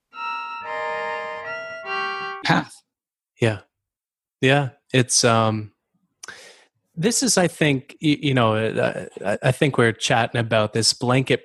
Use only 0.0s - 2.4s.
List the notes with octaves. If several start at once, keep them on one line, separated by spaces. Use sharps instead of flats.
A#5 E6 F6
A#4 D5 D#5 G#5 A#5 C6
E5 F6
G4 B5 C#6 D6 F6 G6